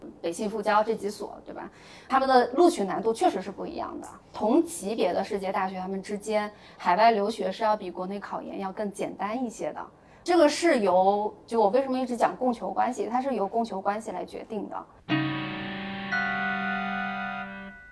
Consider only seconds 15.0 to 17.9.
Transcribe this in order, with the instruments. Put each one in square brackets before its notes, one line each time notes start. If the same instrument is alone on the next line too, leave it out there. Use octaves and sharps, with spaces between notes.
[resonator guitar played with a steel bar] C#3 D#4 [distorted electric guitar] G3 F#4
[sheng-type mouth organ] F5 F#5 D#6 [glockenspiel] F#6 B6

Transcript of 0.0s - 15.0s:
北信复交这几所，对吧？他们的录取难度确实是不一样的。同级别的世界大学，他们之间海外留学是要比国内考研要更简单一些的。这个是由就我为什么一直讲供求关系，它是由供求关系来决定的。